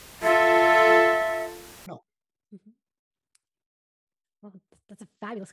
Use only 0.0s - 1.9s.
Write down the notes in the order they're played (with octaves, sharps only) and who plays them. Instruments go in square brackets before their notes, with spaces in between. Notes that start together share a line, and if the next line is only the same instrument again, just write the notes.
[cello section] F4 A4 [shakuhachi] E5